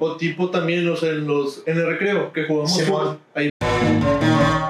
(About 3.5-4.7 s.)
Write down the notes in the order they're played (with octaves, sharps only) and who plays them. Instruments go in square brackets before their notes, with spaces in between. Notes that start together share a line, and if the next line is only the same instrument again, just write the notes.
[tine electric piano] G#1 [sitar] A#2
[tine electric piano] G#2 D#3 A#3
[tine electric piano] A#1 [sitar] C#3
[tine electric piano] A#2 A#3 D#4 [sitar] D#3
[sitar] C#3
[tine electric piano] A#1 [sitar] D#3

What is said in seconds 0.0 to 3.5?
O tipo también, o sea, en, los, en el recreo que jugamos Sí, fútbol, ahí